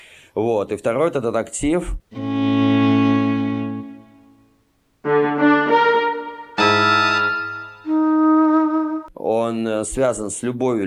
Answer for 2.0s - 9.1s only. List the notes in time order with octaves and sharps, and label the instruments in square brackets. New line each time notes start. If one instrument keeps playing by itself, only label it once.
[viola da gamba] A2 C#4
[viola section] D3
D4
A#4
[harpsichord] G#2 [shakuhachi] E4 [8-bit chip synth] A5 D#6 [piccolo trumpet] F6
[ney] D#4